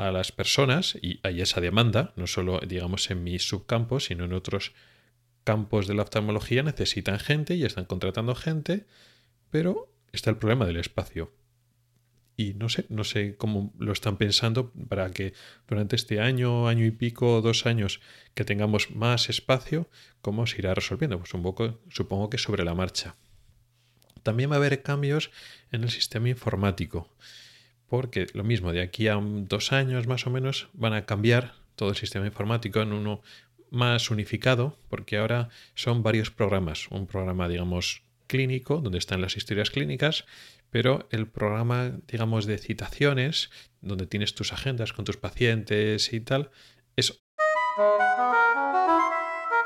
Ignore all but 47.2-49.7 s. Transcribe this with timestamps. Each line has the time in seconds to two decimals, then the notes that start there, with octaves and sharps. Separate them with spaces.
47.39 D#5
47.55 B5
47.77 G#3
47.99 F#5
48.18 B3
48.31 A#4
48.55 C#4
48.73 F#4
48.87 E4
48.99 C6
49.11 E5
49.51 A#4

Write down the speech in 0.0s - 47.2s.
a las personas y hay esa demanda, no solo digamos en mi subcampo, sino en otros campos de la oftalmología necesitan gente y están contratando gente, pero está el problema del espacio. Y no sé, no sé cómo lo están pensando para que durante este año, año y pico, dos años, que tengamos más espacio, cómo se irá resolviendo. Pues un poco, supongo que sobre la marcha. También va a haber cambios en el sistema informático, porque lo mismo, de aquí a dos años más o menos van a cambiar todo el sistema informático en uno más unificado, porque ahora son varios programas. Un programa, digamos, clínico, donde están las historias clínicas, pero el programa, digamos, de citaciones, donde tienes tus agendas con tus pacientes y tal, es